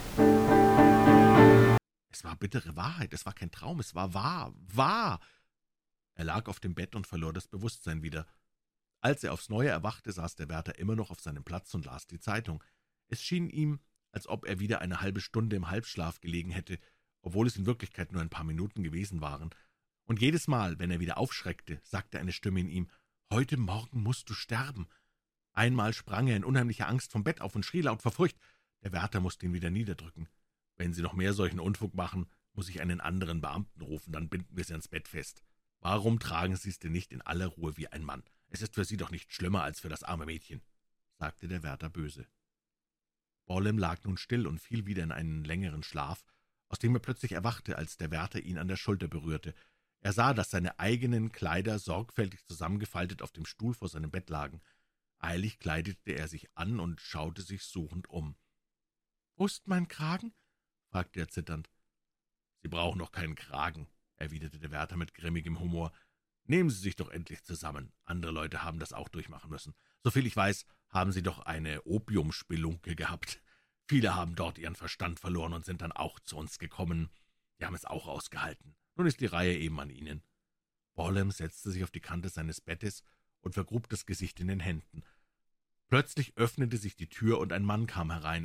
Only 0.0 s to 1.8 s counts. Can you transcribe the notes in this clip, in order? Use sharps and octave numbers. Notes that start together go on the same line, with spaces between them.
A2 A3 D4 G4
A2 A3 D4 G4
A2 A3 D4 G4
A2 A3 D4 G4
A#2 G3 D4 A4